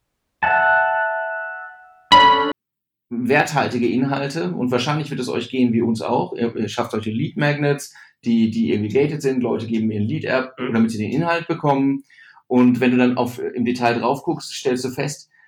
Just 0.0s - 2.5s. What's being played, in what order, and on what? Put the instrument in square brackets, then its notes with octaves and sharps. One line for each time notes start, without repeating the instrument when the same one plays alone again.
[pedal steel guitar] E5 F#5 A5
[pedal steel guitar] C#4 D4 A4 [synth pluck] B5